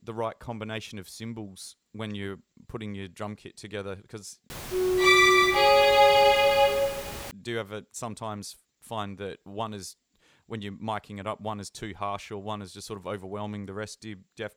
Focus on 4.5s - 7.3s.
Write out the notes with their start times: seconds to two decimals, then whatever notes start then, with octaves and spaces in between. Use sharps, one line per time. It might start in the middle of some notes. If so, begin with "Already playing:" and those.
4.71 F#4
4.99 D6 B6
5.55 G#4 C#5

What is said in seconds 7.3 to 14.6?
do you ever sometimes find that one is when you're miking it up, one is too harsh or one is just sort of overwhelming the rest? Do you, do you have